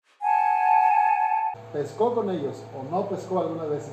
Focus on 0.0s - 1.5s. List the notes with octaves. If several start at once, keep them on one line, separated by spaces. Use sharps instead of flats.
F#5 G#5 A5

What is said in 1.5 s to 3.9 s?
pescó con ellos, o no pescó algunas veces